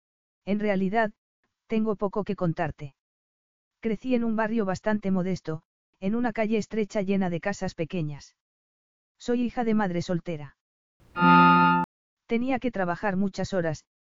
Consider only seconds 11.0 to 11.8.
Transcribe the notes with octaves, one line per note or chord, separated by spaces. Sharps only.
F3 C4 A5 D#6 F6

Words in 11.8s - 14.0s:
Tenía que trabajar muchas horas,